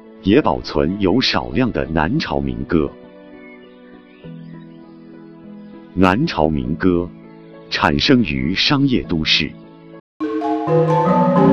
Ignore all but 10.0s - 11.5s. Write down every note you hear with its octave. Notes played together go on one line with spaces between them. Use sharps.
D#4 A4
F5 G#5
D#3 F4 B4
C5 A5 C6
F3 F#3 B3 C#5
D#3 A3 C#4 G4 C5 G#5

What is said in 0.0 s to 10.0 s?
也保存有少量的南朝民歌。南朝民歌产生于商业都市，